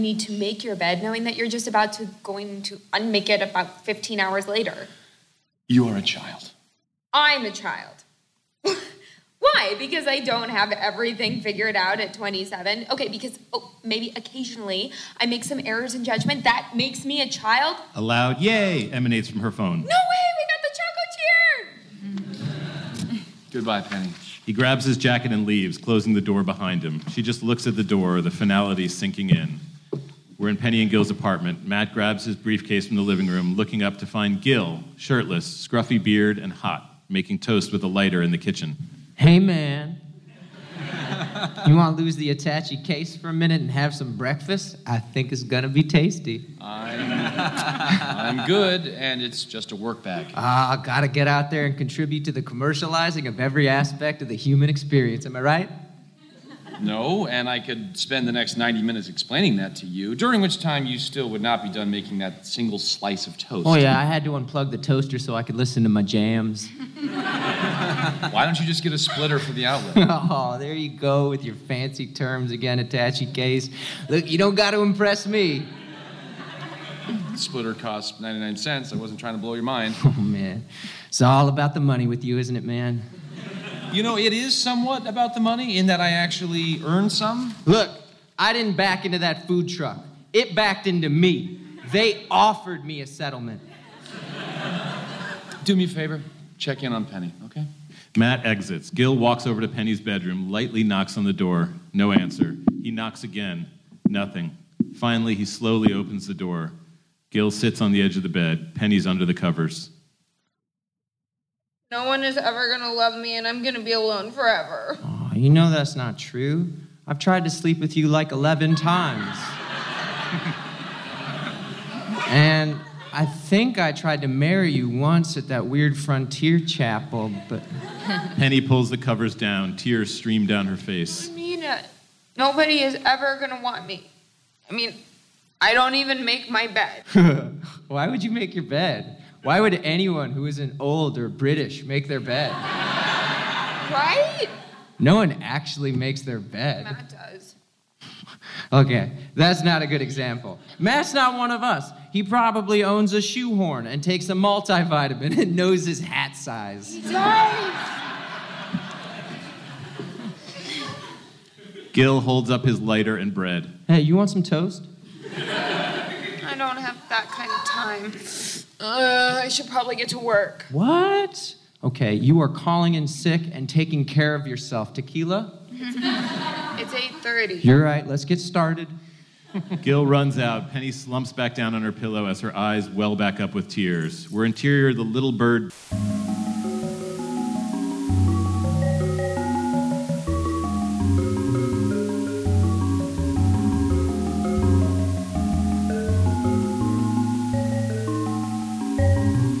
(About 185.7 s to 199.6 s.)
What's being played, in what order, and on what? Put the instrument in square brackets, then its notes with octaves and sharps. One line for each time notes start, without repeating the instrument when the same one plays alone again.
[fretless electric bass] G#2 [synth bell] F#3
[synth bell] F#3
A3
A3
F#4
E3
F#4
B3
A3
F#3
C#4
C#4
[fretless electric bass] F#2 [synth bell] A3
[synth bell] E4
A3
D#3
C#5
F#4
C#5
B3
B3
E3
E3
E3
[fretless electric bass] E2 [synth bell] E4
[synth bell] E4
G#3
G#3
[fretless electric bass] F#2 [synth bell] C#4
[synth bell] F#4
[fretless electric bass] G#2
[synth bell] C#4
[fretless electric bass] B2
[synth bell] F#4
[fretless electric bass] G#2 [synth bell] C#4
[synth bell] G#4
C#4
G#4
[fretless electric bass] F#2 [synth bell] A3
[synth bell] E4
C#4
E3
[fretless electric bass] E2 [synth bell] C#4
[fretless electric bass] F#2 [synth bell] A3
[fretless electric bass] G#2 [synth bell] C#4
[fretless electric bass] E2 [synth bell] C#4
[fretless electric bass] E2 [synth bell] F#4
[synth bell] G#3
G#3
F#4
[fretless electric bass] E2
[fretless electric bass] F#2 [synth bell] C#4
[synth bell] F#3
F#3
F#3
[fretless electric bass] E2 [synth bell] G#3
[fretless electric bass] E2 [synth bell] G#3
[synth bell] G#3
A4
[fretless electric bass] F#2 [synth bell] F#3
[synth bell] B3
[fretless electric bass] G#2 [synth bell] F#4
[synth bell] B3
[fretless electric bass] A2 [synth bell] D#4
[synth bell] B3
B3
B3
[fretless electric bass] A2 [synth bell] C#5
[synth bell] C#5
A4
D#4
A3
A3
A3
C#4
[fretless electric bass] F#2 [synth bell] C#5
[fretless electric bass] G#2 [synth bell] C#4
[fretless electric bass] B2 [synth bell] C#4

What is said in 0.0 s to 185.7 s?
need to make your bed knowing that you're just about to going to unmake it about 15 hours later. You are a child. I'm a child. Why? Because I don't have everything figured out at 27? Okay, because oh, maybe occasionally I make some errors in judgment. That makes me a child? A loud yay emanates from her phone. No way, we got the choco cheer! Goodbye, Penny. He grabs his jacket and leaves, closing the door behind him. She just looks at the door, the finality sinking in. We're in Penny and Gil's apartment. Matt grabs his briefcase from the living room, looking up to find Gil, shirtless, scruffy beard, and hot, making toast with a lighter in the kitchen. Hey, man. you want to lose the Attache case for a minute and have some breakfast? I think it's going to be tasty. I'm, I'm good, and it's just a work bag. Ah, gotta get out there and contribute to the commercializing of every aspect of the human experience. Am I right? No, and I could spend the next 90 minutes explaining that to you, during which time you still would not be done making that single slice of toast. Oh, yeah, I had to unplug the toaster so I could listen to my jams. Why don't you just get a splitter for the outlet? oh, there you go with your fancy terms again, Attache case. Look, you don't got to impress me. splitter cost 99 cents. I wasn't trying to blow your mind. Oh, man. It's all about the money with you, isn't it, man? You know, it is somewhat about the money in that I actually earned some. Look, I didn't back into that food truck. It backed into me. They offered me a settlement. Do me a favor, check in on Penny, okay? Matt exits. Gil walks over to Penny's bedroom, lightly knocks on the door. No answer. He knocks again. Nothing. Finally, he slowly opens the door. Gil sits on the edge of the bed. Penny's under the covers. No one is ever gonna love me, and I'm gonna be alone forever. Oh, you know that's not true. I've tried to sleep with you like 11 times. and I think I tried to marry you once at that weird frontier chapel, but. Penny pulls the covers down. Tears stream down her face. I mean it. Nobody is ever gonna want me. I mean, I don't even make my bed. Why would you make your bed? Why would anyone who isn't old or British make their bed? Right? No one actually makes their bed. Matt does. Okay, that's not a good example. Matt's not one of us. He probably owns a shoehorn and takes a multivitamin and knows his hat size. He does. Gil holds up his lighter and bread. Hey, you want some toast? I don't have that kind of time. Uh, I should probably get to work. What? Okay, you are calling in sick and taking care of yourself. Tequila? it's 8:30. You're right, let's get started. Gil runs out. Penny slumps back down on her pillow as her eyes well back up with tears. We're interior the Little Bird